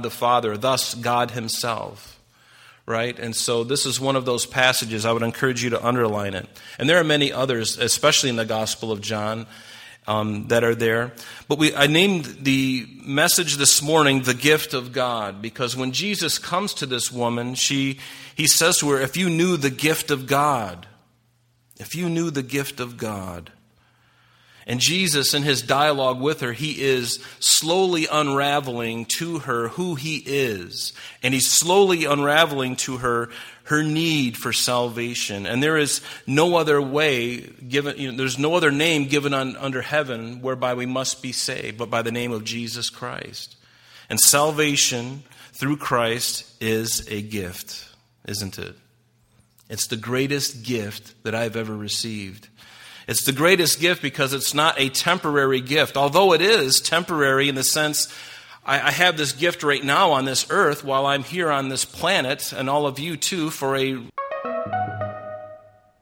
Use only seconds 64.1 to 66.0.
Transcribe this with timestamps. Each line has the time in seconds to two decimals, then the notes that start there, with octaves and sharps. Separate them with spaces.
64.18 C#5
64.31 D#5
64.44 B3 E5
64.66 G#2
64.73 F#5
64.87 G#2
65.01 D#5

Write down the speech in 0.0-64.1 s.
the Father, thus God himself. Right? And so this is one of those passages. I would encourage you to underline it. And there are many others, especially in the Gospel of John, um, that are there. But we, I named the message this morning the gift of God because when Jesus comes to this woman, she, he says to her, If you knew the gift of God, if you knew the gift of God. And Jesus, in his dialogue with her, he is slowly unraveling to her who he is. And he's slowly unraveling to her her need for salvation. And there is no other way given, you know, there's no other name given on, under heaven whereby we must be saved, but by the name of Jesus Christ. And salvation through Christ is a gift, isn't it? It's the greatest gift that I've ever received. It's the greatest gift because it's not a temporary gift, although it is temporary in the sense I, have this gift right now on this earth while I'm here on this planet, and all of you too, for a